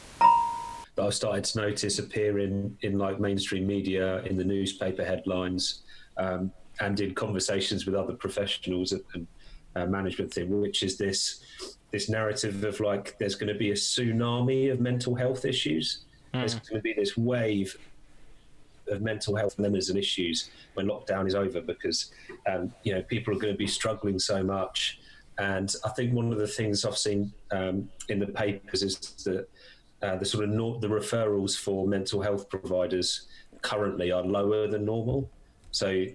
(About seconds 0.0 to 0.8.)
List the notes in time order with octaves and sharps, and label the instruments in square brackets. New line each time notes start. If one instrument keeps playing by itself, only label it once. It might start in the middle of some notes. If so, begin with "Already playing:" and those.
[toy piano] A#5 B5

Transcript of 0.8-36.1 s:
that I've started to notice appearing in like mainstream media, in the newspaper headlines, um, and in conversations with other professionals and, uh, management thing, which is this this narrative of like there's going to be a tsunami of mental health issues. There's going to be this wave of mental health dilemmas and issues when lockdown is over because um, you know people are going to be struggling so much. And I think one of the things I've seen um, in the papers is that uh, the sort of nor- the referrals for mental health providers currently are lower than normal. So